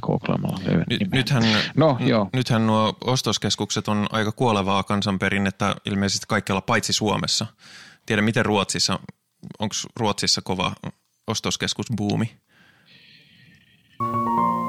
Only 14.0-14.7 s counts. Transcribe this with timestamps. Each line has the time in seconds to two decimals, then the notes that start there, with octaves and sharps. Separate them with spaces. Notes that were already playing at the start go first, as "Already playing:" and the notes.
Already playing: A#2 C#6
14.13 A#2 C#6
14.27 A#5
14.37 F3 C6